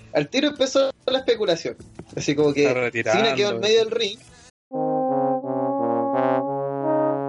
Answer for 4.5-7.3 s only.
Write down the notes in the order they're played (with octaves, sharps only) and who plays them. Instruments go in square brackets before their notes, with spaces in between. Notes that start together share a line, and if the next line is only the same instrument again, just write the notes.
[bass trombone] D#3 [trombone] C4
[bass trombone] C#3
[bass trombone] C3 [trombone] C#4
[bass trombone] A#2
C3
C#3
[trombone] D#4